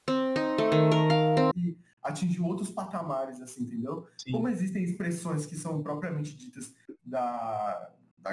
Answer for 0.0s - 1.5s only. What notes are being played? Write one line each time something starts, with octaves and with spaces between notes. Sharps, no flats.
C4
D#4
A3
D#3
A#4
F5
C4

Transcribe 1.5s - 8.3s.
e atingiu outros patamares, assim, entendeu? Sim. Como existem expressões que são propriamente ditas da, da